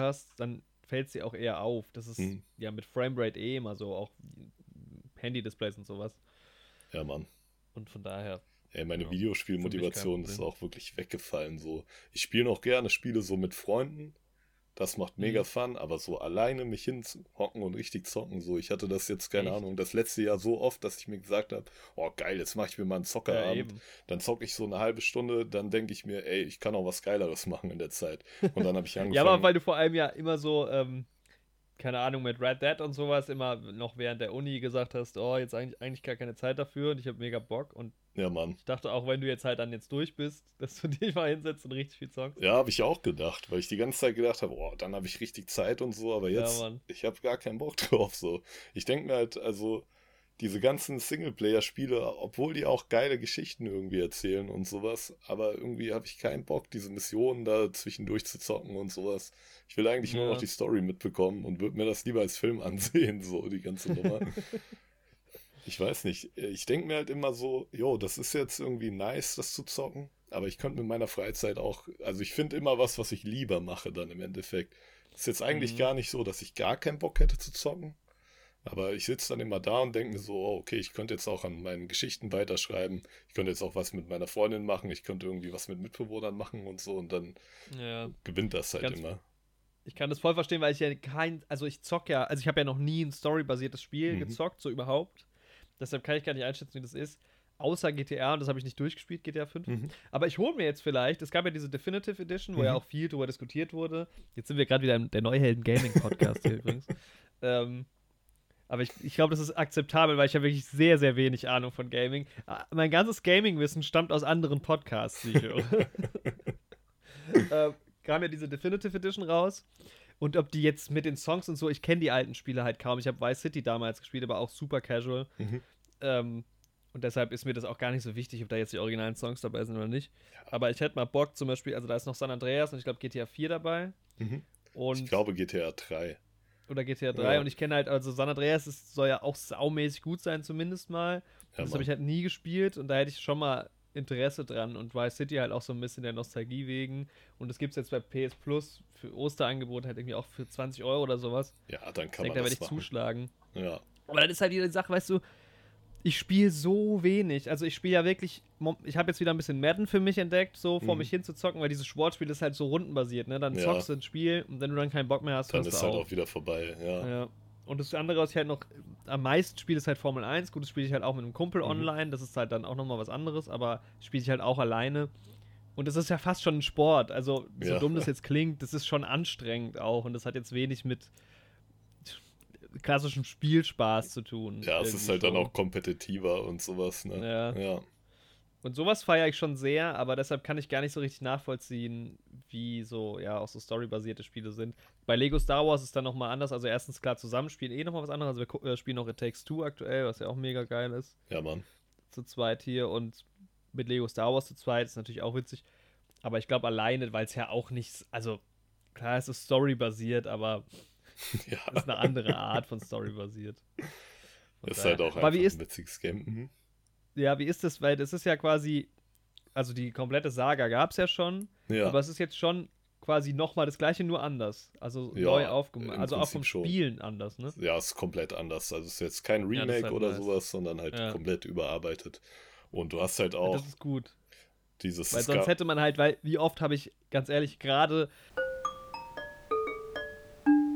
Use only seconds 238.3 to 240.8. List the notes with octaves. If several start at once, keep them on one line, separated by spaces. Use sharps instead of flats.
C5
D6
A#5
D5
A4
G#4
D5
D4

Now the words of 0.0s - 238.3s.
hast, dann fällt es dir auch eher auf. Das ist Mhm. ja mit Framerate eh immer so, auch Handy-Displays und sowas. Ja, Mann. Und von daher, Ey, meine Ja, Videospielmotivation ist auch wirklich weggefallen. So, ich spiele noch gerne Spiele so mit Freunden. Das macht mega Mhm. Fun, aber so alleine mich hinhocken und richtig zocken, so. Ich hatte das jetzt, keine Echt? Ahnung, das letzte Jahr so oft, dass ich mir gesagt habe, oh geil, jetzt mache ich mir mal einen Ja, Zockerabend. eben. dann zocke ich so eine halbe Stunde, dann denke ich mir, ey, ich kann auch was Geileres machen in der Zeit. Und dann habe ich angefangen. ja, aber weil du vor allem ja immer so, ähm, keine Ahnung, mit Red Dead und sowas immer noch während der Uni gesagt hast, oh, jetzt eigentlich, eigentlich gar keine Zeit dafür und ich habe mega Bock und ja, Mann. Ich dachte auch, wenn du jetzt halt dann jetzt durch bist, dass du dich mal hinsetzt und richtig viel zockst. Ja, habe ich auch gedacht, weil ich die ganze Zeit gedacht habe, oh, dann habe ich richtig Zeit und so, aber Ja, jetzt, Mann. ich habe gar keinen Bock drauf. So, ich denke mir halt, also diese ganzen Singleplayer-Spiele, obwohl die auch geile Geschichten irgendwie erzählen und sowas, aber irgendwie habe ich keinen Bock, diese Missionen da zwischendurch zu zocken und sowas. Ich will eigentlich nur Ja. noch die Story mitbekommen und würde mir das lieber als Film ansehen, so die ganze Nummer. ich weiß nicht. Ich denke mir halt immer so, jo, das ist jetzt irgendwie nice, das zu zocken. Aber ich könnte mit meiner Freizeit auch, also ich finde immer was, was ich lieber mache dann im Endeffekt. Ist jetzt eigentlich Mhm. gar nicht so, dass ich gar keinen Bock hätte zu zocken. Aber ich sitze dann immer da und denke mir so, oh, okay, ich könnte jetzt auch an meinen Geschichten weiterschreiben. Ich könnte jetzt auch was mit meiner Freundin machen. Ich könnte irgendwie was mit Mitbewohnern machen und so. Und dann Ja. gewinnt das halt Ganz- immer. Ich kann das voll verstehen, weil ich ja kein, also ich zock ja, also ich habe ja noch nie ein storybasiertes Spiel Mhm. gezockt, so überhaupt. Deshalb kann ich gar nicht einschätzen, wie das ist. Außer GTA, und das habe ich nicht durchgespielt, GTA 5. Mhm. Aber ich hole mir jetzt vielleicht, es gab ja diese Definitive Edition, wo Mhm. ja auch viel darüber diskutiert wurde. Jetzt sind wir gerade wieder im der Neuhelden Gaming Podcast hier übrigens. Ähm, aber ich, ich glaube, das ist akzeptabel, weil ich habe wirklich sehr, sehr wenig Ahnung von Gaming. Ah, Mein ganzes Gaming-Wissen stammt aus anderen Podcasts, die ich höre. äh, kam ja diese Definitive Edition raus. Und ob die jetzt mit den Songs und so, ich kenne die alten Spiele halt kaum. Ich habe Vice City damals gespielt, aber auch super casual. Mhm. Ähm, und deshalb ist mir das auch gar nicht so wichtig, ob da jetzt die originalen Songs dabei sind oder nicht. Aber ich hätte mal Bock, zum Beispiel, also da ist noch San Andreas und ich glaube GTA 4 dabei. Mhm. Ich glaube GTA 3. oder GTA 3. Ja. Und ich kenne halt, also San Andreas ist, soll ja auch saumäßig gut sein, zumindest mal. Ja, das habe ich halt nie gespielt und da hätte ich schon mal Interesse dran und Vice City halt auch so ein bisschen der Nostalgie wegen. Und das gibt es jetzt bei PS Plus für Osterangebot halt irgendwie auch für 20 Euro oder sowas. Ja, dann Ich kann denke, da man werde das ich machen. zuschlagen. Ja. Aber dann ist halt die Sache, weißt du, ich spiele so wenig. Also ich spiele ja wirklich, ich habe jetzt wieder ein bisschen Madden für mich entdeckt, so vor Mhm. mich hin zu zocken, weil dieses Sportspiel ist halt so rundenbasiert, ne? Dann Ja. zockst du ein Spiel und wenn du dann keinen Bock mehr hast, Dann ist du halt auch wieder vorbei. Ja. Ja. Und das andere, was ich halt noch am meisten spiele, ist halt Formel 1. Gut, das spiele ich halt auch mit einem Kumpel Mhm. online. Das ist halt dann auch nochmal was anderes, aber spiele ich halt auch alleine. Und das ist ja fast schon ein Sport. Also, so Ja. dumm das jetzt klingt, das ist schon anstrengend auch. Und das hat jetzt wenig mit klassischem Spielspaß zu tun. Ja, es ist halt dann schon. auch kompetitiver und sowas, ne? Ja. Ja. Und sowas feiere ich schon sehr, aber deshalb kann ich gar nicht so richtig nachvollziehen, wie so, ja, auch so storybasierte Spiele sind. Bei Lego Star Wars ist dann nochmal anders. Also erstens klar, Zusammenspielen eh nochmal was anderes. Also wir äh, spielen noch It Takes Two aktuell, was ja auch mega geil ist. Ja, Mann. Zu zweit hier und mit Lego Star Wars zu zweit ist natürlich auch witzig. Aber ich glaube alleine, weil es ja auch nicht, also klar, es ist storybasiert, aber Ja, Das ist eine andere Art von Story basiert. Von ist daher. halt auch Aber einfach wie ist, ein witziges Game. Mhm. ja, wie ist das? Weil das ist ja quasi, also die komplette Saga gab es ja schon, Ja. aber es ist jetzt schon quasi nochmal das gleiche, nur anders. Also Ja, neu aufgemacht. Also auch vom Prinzip schon. Spielen anders, ne? Ja, ist komplett anders. Also es ist jetzt kein Ja, das Remake halt oder nice. sowas, sondern halt Ja. komplett überarbeitet. Und du hast halt auch Das ist gut. dieses Weil es sonst hätte man halt, weil wie oft habe ich, ganz ehrlich, gerade